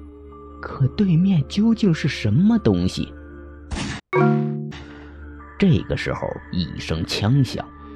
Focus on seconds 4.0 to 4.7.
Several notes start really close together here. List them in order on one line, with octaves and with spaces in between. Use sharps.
F#4 D3 E4 A3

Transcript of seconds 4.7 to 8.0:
这个时候，一声枪响，